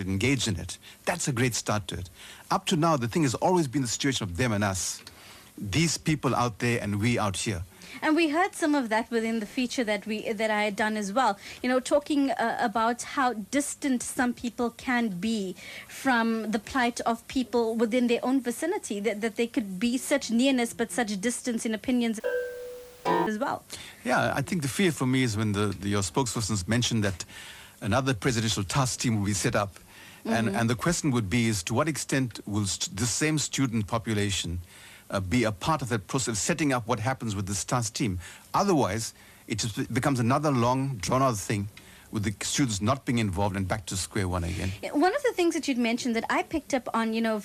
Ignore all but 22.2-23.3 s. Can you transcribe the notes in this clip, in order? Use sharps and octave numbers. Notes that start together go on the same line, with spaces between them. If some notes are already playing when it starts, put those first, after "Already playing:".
B4 C#5 D5
E3 F3 B3 E4 F#4 A4